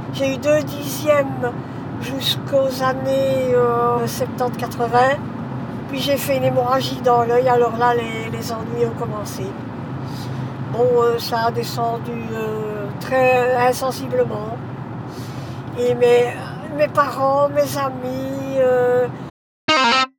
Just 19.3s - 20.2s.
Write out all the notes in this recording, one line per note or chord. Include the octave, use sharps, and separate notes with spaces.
D#4
C4
A#3
C4